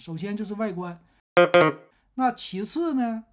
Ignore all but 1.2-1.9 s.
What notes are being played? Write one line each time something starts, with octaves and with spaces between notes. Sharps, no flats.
F3
F3
D#3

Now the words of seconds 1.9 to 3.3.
那其次呢？